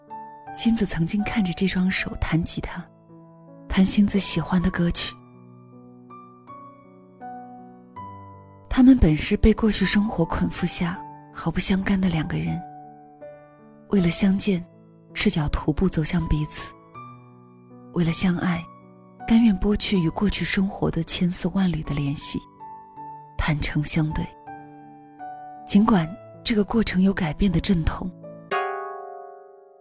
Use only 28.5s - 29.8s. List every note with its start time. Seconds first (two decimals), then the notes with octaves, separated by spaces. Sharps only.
28.51 G4 G#4 C#5 D#5 F5 F#5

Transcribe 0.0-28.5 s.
星子曾经看着这双手弹吉他，弹星子喜欢的歌曲。他们本是被过去生活捆缚下毫不相干的两个人，为了相见，赤脚徒步走向彼此；为了相爱，甘愿剥去与过去生活的千丝万缕的联系，坦诚相对。尽管这个过程有改变的阵痛，